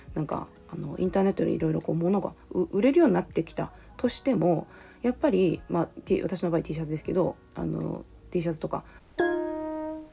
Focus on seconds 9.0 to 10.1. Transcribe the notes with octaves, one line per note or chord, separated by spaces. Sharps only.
D#4 F4 G#6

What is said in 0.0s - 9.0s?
なんかあのインターネットでいろいろこう物が売れるようになってきたとしてもやっぱり、まあ、私の場合 T シャツですけどあの T シャツとか